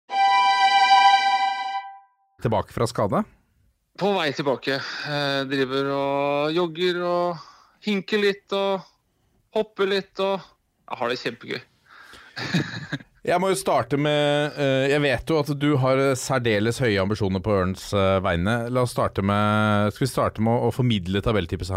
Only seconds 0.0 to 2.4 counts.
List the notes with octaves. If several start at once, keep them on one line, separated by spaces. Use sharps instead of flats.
G5 B5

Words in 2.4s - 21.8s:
tilbake fra skade? På vei tilbake. Jeg driver og jogger og hinker litt og hopper litt og Jeg har det kjempegøy. Jeg må jo starte med eh, Jeg vet jo at du har særdeles høye ambisjoner på Ørns eh, vegne. La oss starte med Skal vi starte med å, å formidle tabelltipset